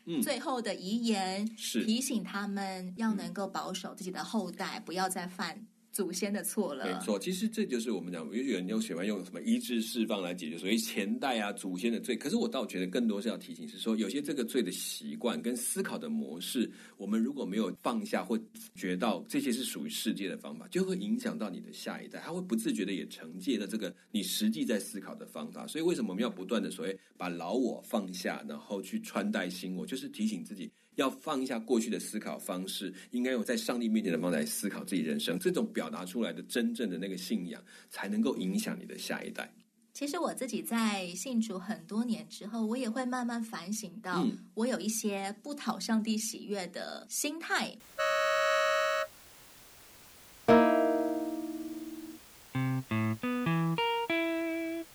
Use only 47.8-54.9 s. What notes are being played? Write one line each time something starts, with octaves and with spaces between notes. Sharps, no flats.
C#5 D#5 E6 F#6
A#3 D#4 E4
C3
A2
B3
E3
A#4
E4